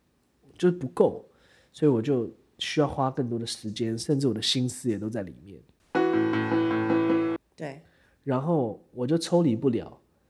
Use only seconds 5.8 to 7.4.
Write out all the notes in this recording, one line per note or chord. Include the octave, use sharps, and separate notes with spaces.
E3 F#4
A2
A2
E3
A2
E3
E3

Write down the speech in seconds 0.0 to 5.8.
就是不够，所以我就。需要花更多的时间，甚至我的心思也都在里面。